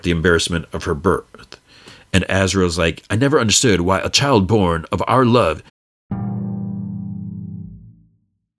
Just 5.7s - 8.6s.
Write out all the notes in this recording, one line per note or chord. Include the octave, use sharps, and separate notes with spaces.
A1 G2 A#2 G3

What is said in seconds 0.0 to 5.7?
the embarrassment of her birth. And Asriel's like, I never understood why a child born of our love